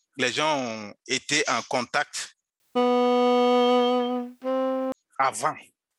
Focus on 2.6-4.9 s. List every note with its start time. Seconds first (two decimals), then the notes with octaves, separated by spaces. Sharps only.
2.76 B3
4.45 C4